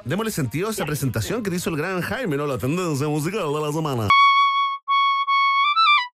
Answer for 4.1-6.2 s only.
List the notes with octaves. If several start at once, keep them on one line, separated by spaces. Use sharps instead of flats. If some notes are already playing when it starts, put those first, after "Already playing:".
Already playing: C#6
C#6
C#6
D6
E6
D6
B5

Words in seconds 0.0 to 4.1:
Démosle sentido a esa presentación que te hizo el gran Jaime, ¿no? La tendencia musical de la semana.